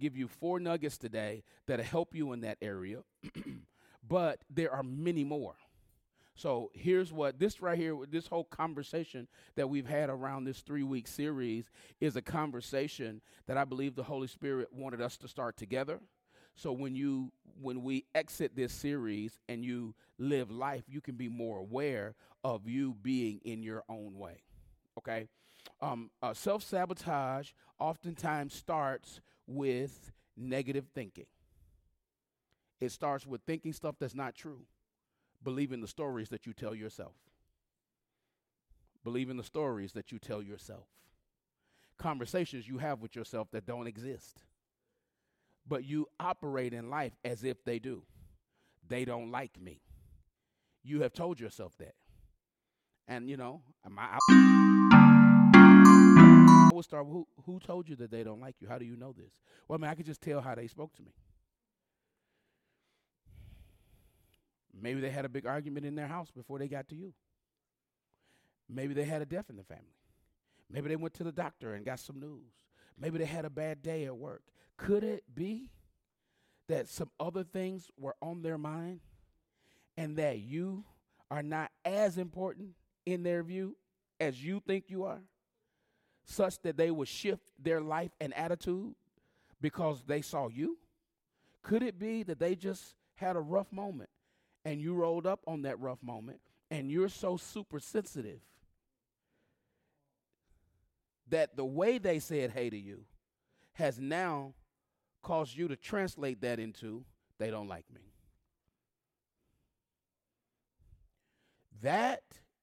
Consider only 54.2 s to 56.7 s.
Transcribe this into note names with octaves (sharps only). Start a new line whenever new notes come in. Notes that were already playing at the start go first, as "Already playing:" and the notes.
Already playing: C6 D6
G3 C4 D#4
D3 G3 A#3
G3 A#3 C#4 F4
C6 D6
E3 G3 B3 E4
B5 C#6